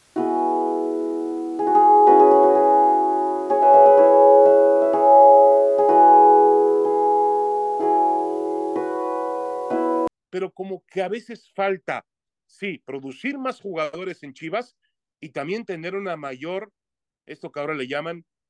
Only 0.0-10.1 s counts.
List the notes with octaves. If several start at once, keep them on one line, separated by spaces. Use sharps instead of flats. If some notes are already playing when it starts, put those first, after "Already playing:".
G#3 B3 E4 F#4
G#4
F#4
G#4
F#3 C#4 E4 F#4 B4
G#4
G#4
F#4
G#4
G#4 C#5
B4 E5
B4 E5
B4 E5
G#3 E4 G#4 C#5
B4 E5
E5
G#4 C#5
G#4
G#3 E4 F#4 B4
G#4
F#3 E4 G#4
F#4 B4
F#3 B3 E4 B4 E5